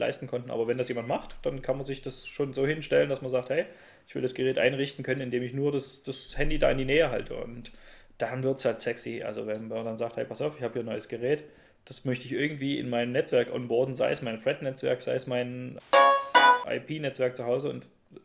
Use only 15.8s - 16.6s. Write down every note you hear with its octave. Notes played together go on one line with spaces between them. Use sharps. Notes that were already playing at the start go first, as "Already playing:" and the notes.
C#3 G#3 C#5
C#3 G#3 B3 B4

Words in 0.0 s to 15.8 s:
leisten konnten. Aber wenn das jemand macht, dann kann man sich das schon so hinstellen, dass man sagt, hey, ich will das Gerät einrichten können, indem ich nur das, das Handy da in die Nähe halte und dann wird es halt sexy. Also wenn man dann sagt, hey, pass auf, ich habe hier ein neues Gerät, das möchte ich irgendwie in mein Netzwerk onboarden, sei es mein Thread-Netzwerk, sei es mein